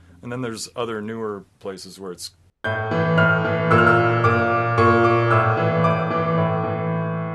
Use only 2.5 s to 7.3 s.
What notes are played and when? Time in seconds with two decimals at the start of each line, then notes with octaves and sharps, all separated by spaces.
2.64 A2 G6
2.91 E3
3.17 A2 F6
3.45 E3
3.71 A#2 E6
3.78 F6
3.87 E6
4.24 A#2 D6
4.78 A#2 C#6
5.04 D6
5.31 A2 E6
5.57 E3
5.84 A2 D6
6.10 E3
6.37 A2
6.64 E3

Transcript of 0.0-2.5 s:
And then there's other newer places where it's